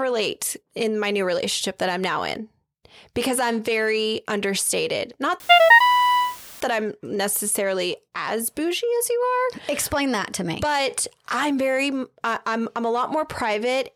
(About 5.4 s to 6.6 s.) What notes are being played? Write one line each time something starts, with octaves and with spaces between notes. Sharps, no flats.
F5
E5
A#5
B5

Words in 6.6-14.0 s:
that I'm necessarily as bougie as you are, Explain that to me. but I'm very I- I'm I'm a lot more private